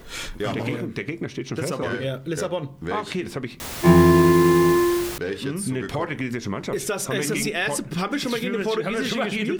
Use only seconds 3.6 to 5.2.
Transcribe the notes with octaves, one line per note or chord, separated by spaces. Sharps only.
F2 E3 F4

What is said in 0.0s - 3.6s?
Ja, Der Gegner, der Gegner steht schon fest. oder? Ja, Lissabon. Welch- Ah, okay, das habe ich.